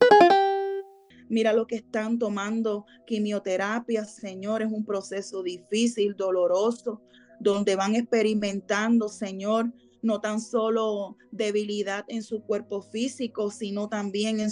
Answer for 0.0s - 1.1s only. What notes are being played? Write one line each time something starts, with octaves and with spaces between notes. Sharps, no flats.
B4
G#4
F4
G4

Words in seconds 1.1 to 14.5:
Mira lo que están tomando quimioterapia, Señor. Es un proceso difícil, doloroso, donde van experimentando, Señor, no tan solo debilidad en su cuerpo físico, sino también en